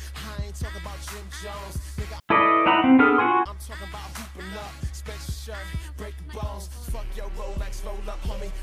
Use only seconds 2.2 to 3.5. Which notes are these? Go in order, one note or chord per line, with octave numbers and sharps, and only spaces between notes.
E4 A4 B4 D5 D#5
D#4 E4 F#5 A#5 B5
C4
B3 D4 G#4 A4 F6
F4 F#4 F#5 G#5 C6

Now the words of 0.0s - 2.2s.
I ain't talking about Jim Jones, nigga.